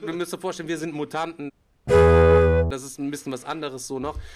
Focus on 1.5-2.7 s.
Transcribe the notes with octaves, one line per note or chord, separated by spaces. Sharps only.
E2 G#4 B4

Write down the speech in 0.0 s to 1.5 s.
Du müsst dir vorstellen, wir sind Mutanten.